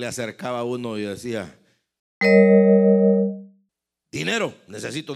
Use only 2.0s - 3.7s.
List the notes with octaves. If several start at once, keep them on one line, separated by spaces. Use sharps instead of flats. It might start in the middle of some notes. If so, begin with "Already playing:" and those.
G3 A#4 C#5 D#5